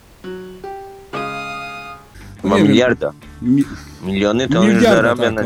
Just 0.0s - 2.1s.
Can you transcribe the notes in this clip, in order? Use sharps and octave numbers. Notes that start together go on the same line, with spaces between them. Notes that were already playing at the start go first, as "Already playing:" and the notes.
F#3
G4
C#3 G#3 F5 D#6